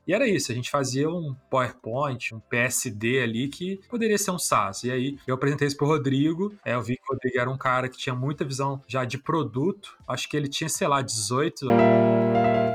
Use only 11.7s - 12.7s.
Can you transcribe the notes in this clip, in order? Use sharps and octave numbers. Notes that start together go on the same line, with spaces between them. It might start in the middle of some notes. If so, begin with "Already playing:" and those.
Already playing: A#2 G3 A#3
E5
F5
E5
F5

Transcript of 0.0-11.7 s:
E era isso, a gente fazia um PowerPoint, um PSD ali que poderia ser um SaaS. E aí eu apresentei isso pro Rodrigo, é, eu vi que o Rodrigo era um cara que tinha muita visão já de produto, acho que ele tinha, sei lá, 18